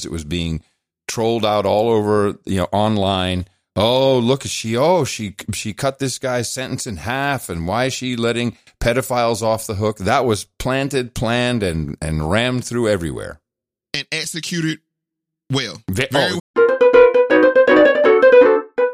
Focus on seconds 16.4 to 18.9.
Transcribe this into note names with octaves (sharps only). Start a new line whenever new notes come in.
F4 A#4
C5
B4
F4 A#4 B4
B4
D#4 F#4 B4 C#5
C5
C5
D#4 F#4 B4 C#5
D5
C#5
D5
D4 F#4 A4 C#5
C5
B4
D4 F#4 A4 C5
B4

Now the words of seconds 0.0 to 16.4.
It was being trolled out all over, you know, online Oh, look, at she oh she she cut this guy's sentence in half, and why is she letting pedophiles off the hook? That was planted, planned, and and rammed through everywhere, and executed well, very, oh, well.